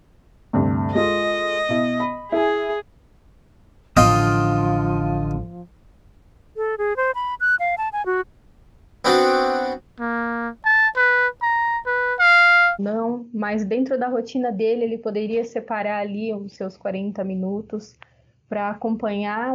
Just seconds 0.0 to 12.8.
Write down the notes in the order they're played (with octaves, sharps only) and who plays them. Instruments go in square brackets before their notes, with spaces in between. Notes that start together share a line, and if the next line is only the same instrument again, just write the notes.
[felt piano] D2 G2 C3
[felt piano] G#3 F4 A4 [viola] D#5
[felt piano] B2 E4
B5
[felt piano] E4 G#5 [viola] G#4
[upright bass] A1 [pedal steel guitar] D3 D#6 [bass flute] F3 [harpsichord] F4 D#5 G5
[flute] A4
G#4
C5
B5
F#6
F5
A5
G#5
F#4
[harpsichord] B3 C4 D4 F#4 D6
[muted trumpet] A#3
A5
B4
A#5
B4
F5